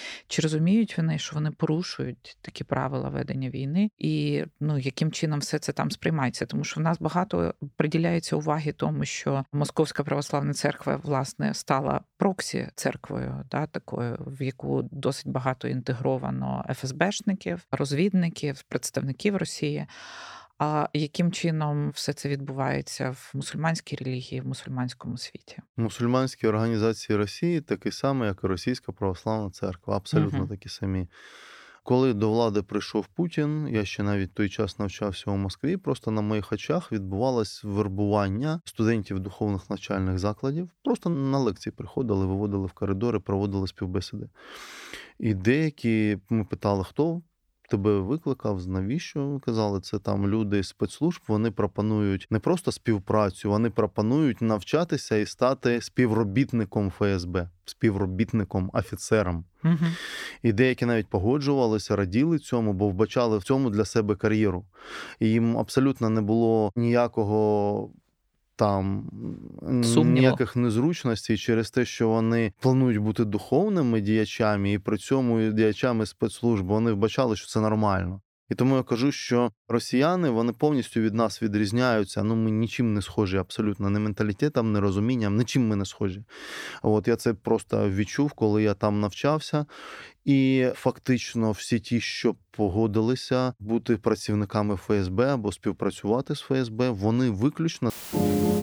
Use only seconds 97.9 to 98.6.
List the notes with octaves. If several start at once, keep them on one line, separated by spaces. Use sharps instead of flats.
G1 F2 D3 F3 G#3
D3 F3 G#3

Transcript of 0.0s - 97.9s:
Чи розуміють вони, що вони порушують такі правила ведення війни, і ну яким чином все це там сприймається? Тому що в нас багато приділяється уваги тому, що Московська православна церква власне стала проксі церквою, да, такою, в яку досить багато інтегровано ФСБшників, розвідників, представників Росії. А яким чином все це відбувається в мусульманській релігії, в мусульманському світі? Мусульманські організації Росії такі самі, як і Російська православна церква, абсолютно угу. такі самі. Коли до влади прийшов Путін, я ще навіть той час навчався у Москві. Просто на моїх очах відбувалось вербування студентів духовних навчальних закладів. Просто на лекції приходили, виводили в коридори, проводили співбесіди. І деякі ми питали, хто тебе викликав, навіщо казали, це там люди спецслужб. Вони пропонують не просто співпрацю, вони пропонують навчатися і стати співробітником ФСБ, співробітником, офіцером. Угу. І деякі навіть погоджувалися, раділи цьому, бо вбачали в цьому для себе кар'єру. І їм абсолютно не було ніякого там Сумніво. ніяких незручностей через те, що вони планують бути духовними діячами, і при цьому діячами спецслужб вони вбачали, що це нормально. І тому я кажу, що росіяни вони повністю від нас відрізняються. Ну ми нічим не схожі, абсолютно не менталітетом, не розумінням, нічим ми не схожі. От я це просто відчув, коли я там навчався. І фактично всі ті, що погодилися бути працівниками ФСБ або співпрацювати з ФСБ, вони виключно